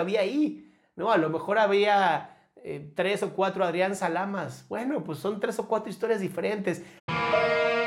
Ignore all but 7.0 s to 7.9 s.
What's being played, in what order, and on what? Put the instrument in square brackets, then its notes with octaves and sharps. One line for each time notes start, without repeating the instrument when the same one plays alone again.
[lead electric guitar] E3 A#3
[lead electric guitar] A#3 [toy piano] A4 D#5 E5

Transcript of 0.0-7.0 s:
había ahí, ¿no? A lo mejor había eh, tres o cuatro Adrián Salamas. Bueno, pues son tres o cuatro historias diferentes,